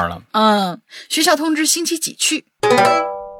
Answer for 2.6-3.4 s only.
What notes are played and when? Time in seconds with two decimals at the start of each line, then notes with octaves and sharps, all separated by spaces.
2.63 G#3
2.70 B3
2.78 G3
2.85 E4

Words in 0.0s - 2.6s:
嗯，学校通知星期几去，